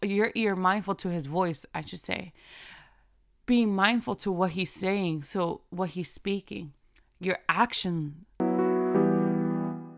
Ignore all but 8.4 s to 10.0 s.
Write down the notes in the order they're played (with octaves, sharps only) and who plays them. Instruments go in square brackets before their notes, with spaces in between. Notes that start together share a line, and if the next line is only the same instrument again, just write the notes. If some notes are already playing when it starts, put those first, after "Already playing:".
Already playing: [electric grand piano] F#3 B3 E4
F#4
E3 G3 B3 G4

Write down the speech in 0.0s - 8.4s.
your ear, mindful to His voice, I should say being mindful to what he's saying, so what he's speaking, your action